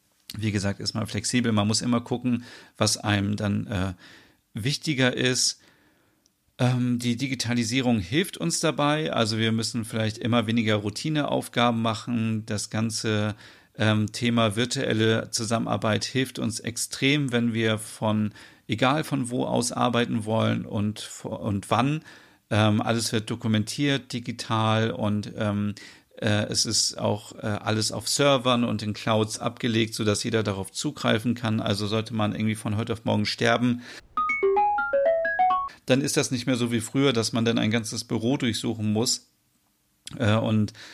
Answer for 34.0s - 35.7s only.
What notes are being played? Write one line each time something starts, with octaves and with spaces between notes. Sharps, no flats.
D#6
C#7
G4
G#5
F6
C#5
E5
G#6
F#5
C#6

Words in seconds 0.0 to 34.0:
wie gesagt, ist man flexibel. Man muss immer gucken, was einem dann äh, wichtiger ist ähm, die Digitalisierung hilft uns dabei. Also wir müssen vielleicht immer weniger Routineaufgaben machen. Das ganze ähm, Thema virtuelle Zusammenarbeit hilft uns extrem, wenn wir von, egal von wo aus arbeiten wollen und, und wann. Ähm, alles wird dokumentiert digital und ähm, äh, es ist auch äh, alles auf Servern und in Clouds abgelegt, so dass jeder darauf zugreifen kann. Also sollte man irgendwie von heute auf morgen sterben,